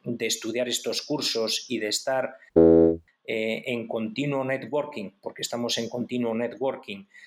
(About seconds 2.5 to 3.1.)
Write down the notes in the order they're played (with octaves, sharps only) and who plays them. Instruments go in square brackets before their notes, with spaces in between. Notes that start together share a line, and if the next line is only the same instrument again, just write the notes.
[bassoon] E2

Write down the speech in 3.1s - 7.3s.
eh, en continuo networking, porque estamos en continuo networking,